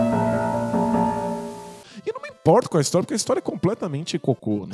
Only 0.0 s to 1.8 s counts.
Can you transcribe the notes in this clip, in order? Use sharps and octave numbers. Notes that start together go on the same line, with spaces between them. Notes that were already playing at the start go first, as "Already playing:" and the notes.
Already playing: A#2 E5
A#1
A#2
A#2
A#1
A#1